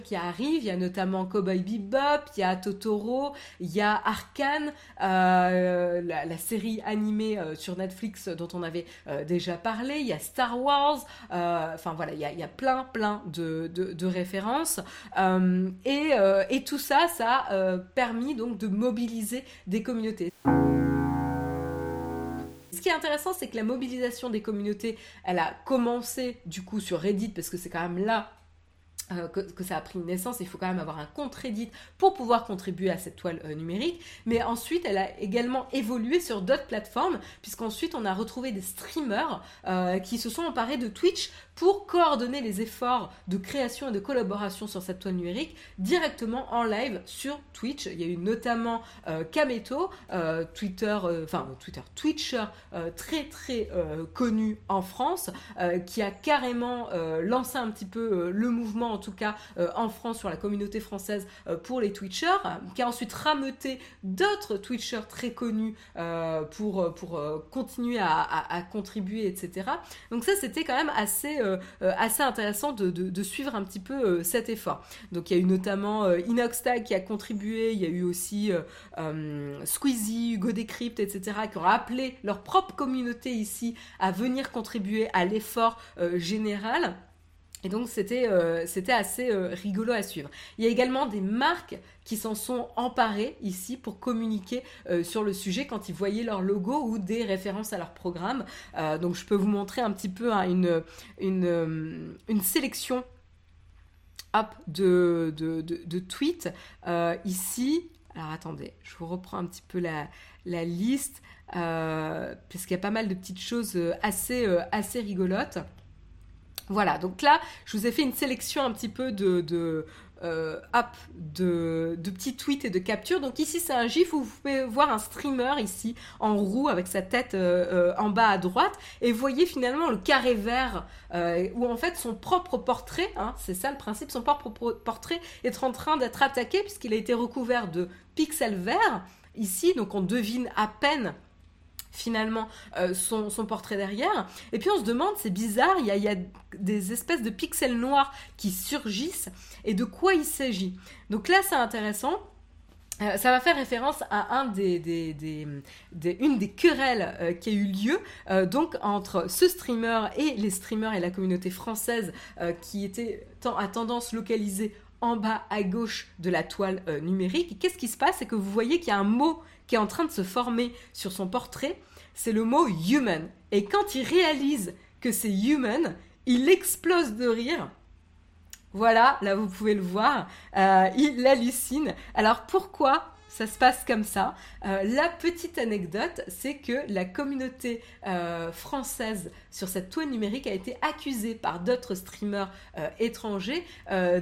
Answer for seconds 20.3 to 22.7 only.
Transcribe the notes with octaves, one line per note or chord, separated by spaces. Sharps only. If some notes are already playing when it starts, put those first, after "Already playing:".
E2 C#3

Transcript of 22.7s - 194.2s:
Ce qui est intéressant, c'est que la mobilisation des communautés, elle a commencé du coup sur Reddit, parce que c'est quand même là que, ça a pris naissance, il faut quand même avoir un compte Reddit pour pouvoir contribuer à cette toile numérique. Mais ensuite, elle a également évolué sur d'autres plateformes, puisqu'ensuite on a retrouvé des streamers qui se sont emparés de Twitch pour coordonner les efforts de création et de collaboration sur cette toile numérique directement en live sur Twitch. Il y a eu notamment euh, Kameto, euh, Twitter, euh, enfin Twitter, Twitcher très très connu en France, qui a carrément lancé un petit peu le mouvement, en tout cas en France, sur la communauté française pour les Twitchers, qui a ensuite rameuté d'autres Twitchers très connus pour, pour continuer à, contribuer, etc. Donc ça, c'était quand même assez euh, euh, assez intéressant de, suivre un petit peu euh, cet effort. Donc il y a eu notamment Inoxtag qui a contribué, il y a eu aussi Squeezie, Hugo Decrypt, etc. qui ont appelé leur propre communauté ici à venir contribuer à l'effort général. Et donc c'était c'était assez rigolo à suivre. Il y a également des marques qui s'en sont emparées ici pour communiquer sur le sujet quand ils voyaient leur logo ou des références à leur programme. donc je peux vous montrer un petit peu hein, une, une, sélection de, de, de, tweets ici. Alors attendez, je vous reprends un petit peu la, la liste, euh, parce qu'il y a pas mal de petites choses assez, assez rigolotes. Voilà, donc là, je vous ai fait une sélection un petit peu de, de, euh, de, petits tweets et de captures. Donc ici, c'est un gif où vous pouvez voir un streamer ici en roue avec sa tête euh, euh, en bas à droite. Et vous voyez finalement le carré vert où en fait son propre portrait, hein, c'est ça le principe, son propre portrait est en train d'être attaqué puisqu'il a été recouvert de pixels verts ici. Donc on devine à peine finalement euh, son, portrait derrière. Et puis on se demande, c'est bizarre, il y, a, des espèces de pixels noirs qui surgissent et de quoi il s'agit? Donc là c'est intéressant. Euh, ça va faire référence à une des querelles euh, qui a eu lieu donc entre ce streamer et les streamers et la communauté française qui était à tendance localisée en bas à gauche de la toile numérique. Qu'est-ce qui se passe? C'est que vous voyez qu'il y a un mot qui est en train de se former sur son portrait c'est le mot human. Et quand il réalise que c'est human, il explose de rire. Voilà, là vous pouvez le voir, euh, il hallucine. Alors pourquoi ça se passe comme ça? Euh, La petite anecdote, c'est que la communauté euh, française sur cette toile numérique a été accusée par d'autres streamers étrangers